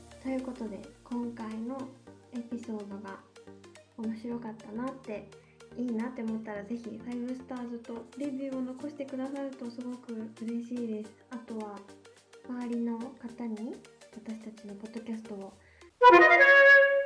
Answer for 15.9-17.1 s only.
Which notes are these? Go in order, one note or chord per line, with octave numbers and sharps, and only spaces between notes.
B4
F4
D#5
F5
C#5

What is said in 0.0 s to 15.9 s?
ということで、今回のエピソードが面白かったなって、いいなって思ったら、ぜひ5スターズとレビューを残してくださるとすごく嬉しいです。あとは、周りの方に私たちのポッドキャストを